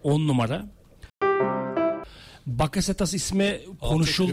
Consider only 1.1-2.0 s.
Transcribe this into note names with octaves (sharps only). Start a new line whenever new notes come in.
G4
C3 G3
E4